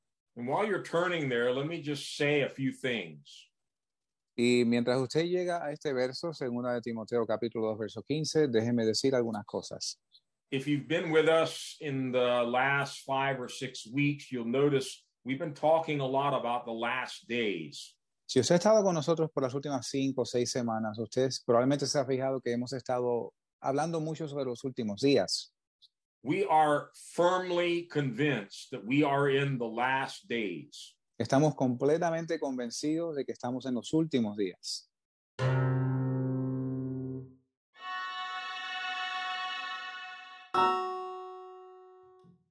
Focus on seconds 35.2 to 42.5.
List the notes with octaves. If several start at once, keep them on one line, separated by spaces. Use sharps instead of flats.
F#2 C3
F#5 C#6 E6 F#6 A6 A#6
F#4 A#5 E6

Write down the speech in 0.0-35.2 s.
And while you're turning there, let me just say a few things. Y mientras usted llega a este verso, 2 de Timoteo, capítulo 2, verso 15, déjeme decir algunas cosas. If you've been with us in the last five or six weeks, you'll notice we've been talking a lot about the last days. Si usted ha estado con nosotros por las últimas cinco o seis semanas, usted probablemente se ha fijado que hemos estado hablando mucho sobre los últimos días. We are firmly convinced that we are in the last days. Estamos completamente convencidos de que estamos en los últimos días.